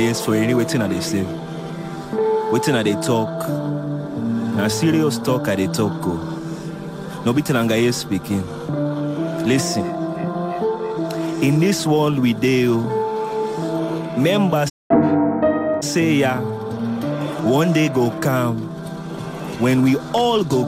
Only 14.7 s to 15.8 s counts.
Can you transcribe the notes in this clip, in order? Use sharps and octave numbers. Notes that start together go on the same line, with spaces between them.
G1 G2 D#3 A#3 E5
D#5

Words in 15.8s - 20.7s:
say ya. One day go come when we all go